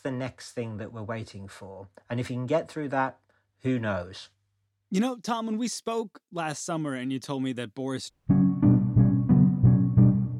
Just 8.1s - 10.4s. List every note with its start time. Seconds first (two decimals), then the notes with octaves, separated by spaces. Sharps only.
8.29 C#3 F#3 C#4
8.63 B2 G3 B3 D4
8.96 B2 G3 C#4
9.29 C#3 F#3 B3
9.63 B2 F#3 C#4
9.97 B2 G3 D4